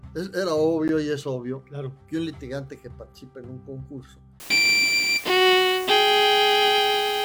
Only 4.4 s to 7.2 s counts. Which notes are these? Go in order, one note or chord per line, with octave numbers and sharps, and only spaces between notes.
D7
F#4
G#4 G5